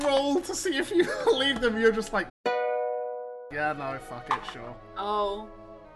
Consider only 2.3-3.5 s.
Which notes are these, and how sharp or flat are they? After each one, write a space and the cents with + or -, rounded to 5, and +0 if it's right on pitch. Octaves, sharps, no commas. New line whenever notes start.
B4 -10 D#5 -40 F#5 -20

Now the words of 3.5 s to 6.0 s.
yeah, no, fuck it, sure. Oh.